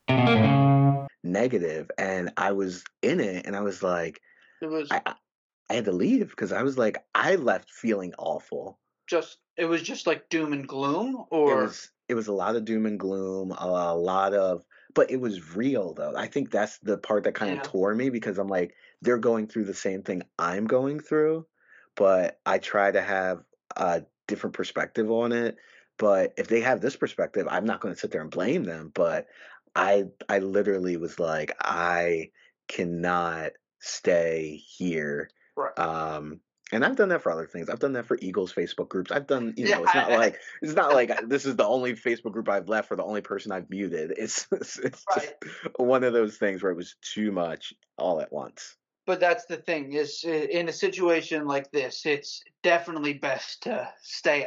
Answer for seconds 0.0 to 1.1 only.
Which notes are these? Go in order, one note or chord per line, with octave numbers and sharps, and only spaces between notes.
C3
B2
A#3
A2
C#3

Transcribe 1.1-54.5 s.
negative, and I was in it, and I was like, it was. I, I had to leave because I was like, I left feeling awful. Just it was just like doom and gloom, or it was, it was a lot of doom and gloom, a lot of, but it was real though. I think that's the part that kind yeah. of tore me because I'm like, they're going through the same thing I'm going through, but I try to have a different perspective on it. But if they have this perspective, I'm not going to sit there and blame them. But I, I literally was like, I cannot stay here Right. Um, and I've done that for other things. I've done that for Eagles Facebook groups. I've done, you know, yeah, it's not like it's not like this is the only Facebook group I've left or the only person I've muted. It's it's, it's right. just one of those things where it was too much all at once. But that's the thing is in a situation like this, it's definitely best to stay